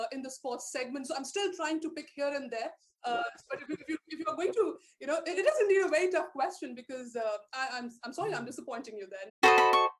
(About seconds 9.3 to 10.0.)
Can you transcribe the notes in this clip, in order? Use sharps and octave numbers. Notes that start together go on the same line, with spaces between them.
F#4 A4 C5 D#5 B5
B5
C#6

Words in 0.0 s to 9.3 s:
in the sports segment. So I'm still trying to pick here and there. Uh, but if, if, you, if you're going to, you know, it, it is indeed a very tough question because uh, I, I'm, I'm sorry, I'm disappointing you there.